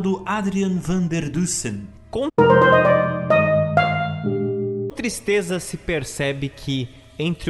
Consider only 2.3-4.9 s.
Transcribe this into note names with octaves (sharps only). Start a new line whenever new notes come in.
F2 C3 F3 G#3 D#4 A#4
C5
C5
D#5
D5
G2 D#3 G#3 D#5
F5
A#2 G#3 D4 G4